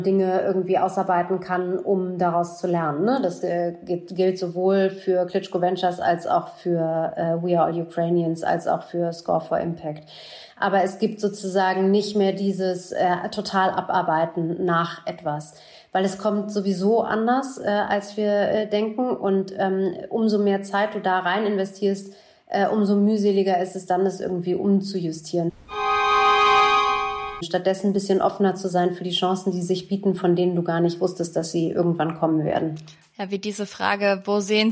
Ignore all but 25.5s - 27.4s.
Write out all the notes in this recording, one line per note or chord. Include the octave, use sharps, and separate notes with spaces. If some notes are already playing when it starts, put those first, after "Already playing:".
G#4 G5 C6 C#6 D#6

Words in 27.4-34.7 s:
Stattdessen ein bisschen offener zu sein für die Chancen, die sich bieten, von denen du gar nicht wusstest, dass sie irgendwann kommen werden. Ja, wie diese Frage, wo sehen